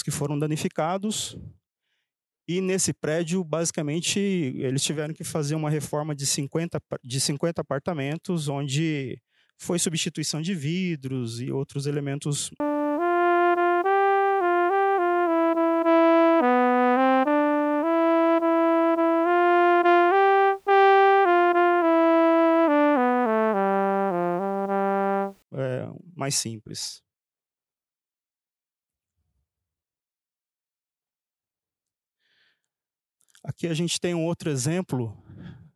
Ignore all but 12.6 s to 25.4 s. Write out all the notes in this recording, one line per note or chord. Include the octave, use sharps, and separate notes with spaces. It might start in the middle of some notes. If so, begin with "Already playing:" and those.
Already playing: D4
F4
F4
G4
F4
G4
F4
E4
E4
E4
B3
C4
D4
E4
E4
E4
F4
F4
G4
G4
F4
F4
E4
D4
B3
A3
G3
F3
G3
G3